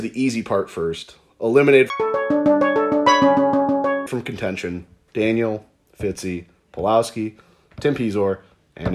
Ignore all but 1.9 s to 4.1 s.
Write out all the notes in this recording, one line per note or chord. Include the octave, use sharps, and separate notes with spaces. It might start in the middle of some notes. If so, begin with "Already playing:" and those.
Already playing: C#6
A4
C#5
D4
D4
C#5
A4
D4
C#5 B5
C#4
C#4
C#4
C#4
C#5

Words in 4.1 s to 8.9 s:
from contention Daniel, Fitzy, Pulowski, Tim Pizor, and